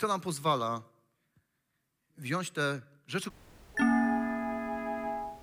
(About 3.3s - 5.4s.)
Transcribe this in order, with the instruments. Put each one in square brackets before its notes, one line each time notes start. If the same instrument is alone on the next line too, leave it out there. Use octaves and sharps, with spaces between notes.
[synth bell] A#3 C#4 A6 [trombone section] E4 G#4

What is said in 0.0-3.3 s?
to nam pozwala wziąć te rzeczy,